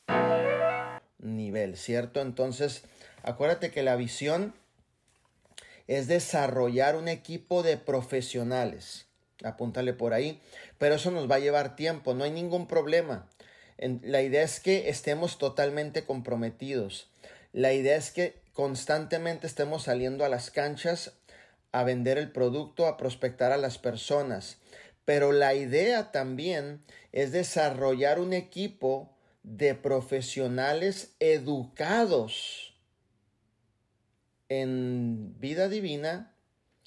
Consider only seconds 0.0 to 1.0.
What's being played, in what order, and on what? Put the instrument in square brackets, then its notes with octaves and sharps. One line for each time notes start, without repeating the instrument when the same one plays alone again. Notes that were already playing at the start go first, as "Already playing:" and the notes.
[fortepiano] B1 B2 A3 [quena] F#5
[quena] E5
C#5
D5
E5
F#5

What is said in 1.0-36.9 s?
nivel, ¿cierto? Entonces, acuérdate que la visión es desarrollar un equipo de profesionales. Apúntale por ahí. Pero eso nos va a llevar tiempo, no hay ningún problema. la idea es que estemos totalmente comprometidos. La idea es que constantemente estemos saliendo a las canchas a vender el producto, a prospectar a las personas. Pero la idea también es desarrollar un equipo de profesionales educados en vida divina